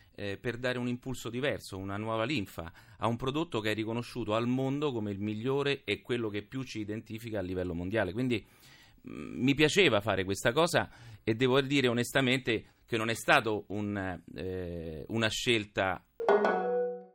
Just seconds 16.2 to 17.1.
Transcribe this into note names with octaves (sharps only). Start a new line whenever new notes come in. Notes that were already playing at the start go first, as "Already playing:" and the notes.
Already playing: A#4
G#3
F#3
B4